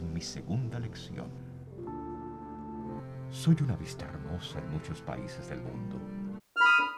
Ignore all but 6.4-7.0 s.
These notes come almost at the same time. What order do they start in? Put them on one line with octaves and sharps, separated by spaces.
F6 B5 D#6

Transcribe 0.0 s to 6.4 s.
mi segunda lección. Soy una vista hermosa en muchos países del mundo,